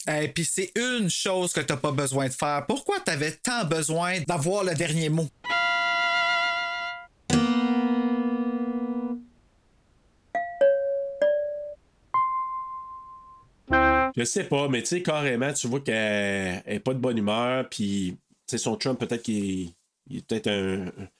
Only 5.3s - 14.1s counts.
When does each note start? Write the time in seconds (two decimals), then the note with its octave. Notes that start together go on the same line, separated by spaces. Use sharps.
5.45 F5 B5
7.30 A#3 B3
10.35 F5
10.61 C#5
11.22 D5
12.14 C6
13.70 D2 C4 E4 G6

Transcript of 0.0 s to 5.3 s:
Et puis c'est une chose que t'as pas besoin de faire. Pourquoi t'avais tant besoin d'avoir le dernier mot?